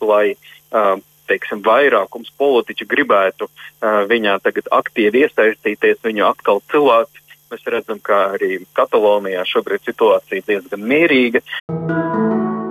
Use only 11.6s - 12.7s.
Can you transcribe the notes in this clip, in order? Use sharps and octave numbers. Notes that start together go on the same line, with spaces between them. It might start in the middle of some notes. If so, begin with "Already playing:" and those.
E3
E4
A3
F#4